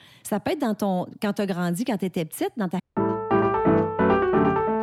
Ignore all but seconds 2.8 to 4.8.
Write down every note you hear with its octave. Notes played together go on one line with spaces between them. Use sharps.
A2 G3 A4
A2 G3 G4
G4
A4
G2 E3 A3
F#2 F#3 A3 B4
G4
F#4
F#2 D3 A3 G4
G4
A4
A3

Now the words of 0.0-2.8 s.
Ça peut être dans ton, quand tu as grandi, quand tu étais petite, dans ta